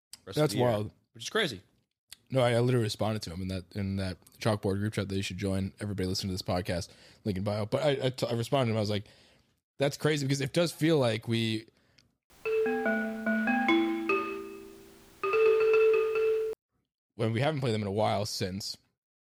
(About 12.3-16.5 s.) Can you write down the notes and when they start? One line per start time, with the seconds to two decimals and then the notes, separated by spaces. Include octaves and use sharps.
12.45 A4
12.66 B3
12.86 A3
13.27 A3
13.47 B3
13.68 E4
14.09 G4
15.23 G4
15.33 A4
15.46 G4
15.60 A4
15.73 A4
15.94 G4
16.15 A4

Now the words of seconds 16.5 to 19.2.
when we haven't played them in a while since,